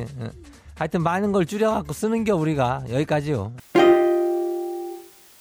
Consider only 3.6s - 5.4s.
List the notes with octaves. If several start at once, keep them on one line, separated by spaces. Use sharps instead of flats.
F4 G4 D#5